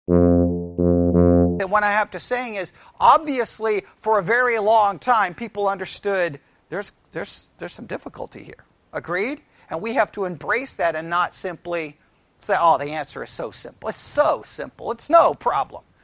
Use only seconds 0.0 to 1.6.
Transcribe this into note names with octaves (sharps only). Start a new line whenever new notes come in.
F2
F2
F2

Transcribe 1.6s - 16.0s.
it. What I have to saying is, obviously, for a very long time, people understood there's there's there's some difficulty here. Agreed? And we have to embrace that and not simply say, oh, the answer is so simple. It's so simple. It's no problem.